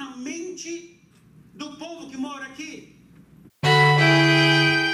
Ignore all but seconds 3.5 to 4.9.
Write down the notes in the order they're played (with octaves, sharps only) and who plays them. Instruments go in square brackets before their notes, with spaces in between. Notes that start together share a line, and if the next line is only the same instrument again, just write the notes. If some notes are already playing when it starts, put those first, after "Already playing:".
[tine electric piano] D3 [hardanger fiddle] F#4 [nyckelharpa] A4 B5
[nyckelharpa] E4 G#4 [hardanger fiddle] G5